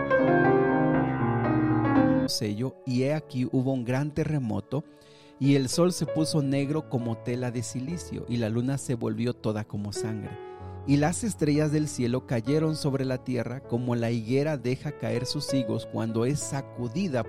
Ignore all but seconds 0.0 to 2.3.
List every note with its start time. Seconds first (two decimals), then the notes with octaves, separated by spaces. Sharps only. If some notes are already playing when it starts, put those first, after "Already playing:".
Already playing: C#2 C#5
0.10 C5
0.19 C3 D#3
0.27 F4
0.44 C#2 G4
0.69 C3 D#3
0.94 C2
1.20 A#2
1.44 C2 D#4
1.69 A#2
1.85 C#4
1.95 D#2 C4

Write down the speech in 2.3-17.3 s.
sello y he aquí hubo un gran terremoto y el sol se puso negro como tela de silicio y la luna se volvió toda como sangre. Y las estrellas del cielo cayeron sobre la tierra como la higuera deja caer sus higos cuando es sacudida